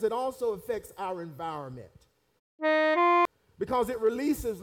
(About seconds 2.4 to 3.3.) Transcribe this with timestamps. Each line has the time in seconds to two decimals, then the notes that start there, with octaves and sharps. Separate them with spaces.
2.61 D#4
2.96 F4